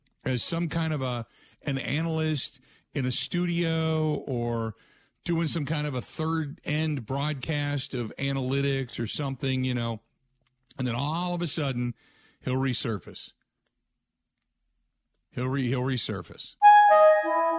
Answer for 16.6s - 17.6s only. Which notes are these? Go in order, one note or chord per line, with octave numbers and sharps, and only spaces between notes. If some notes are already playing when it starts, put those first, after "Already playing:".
G#5
D#5
E4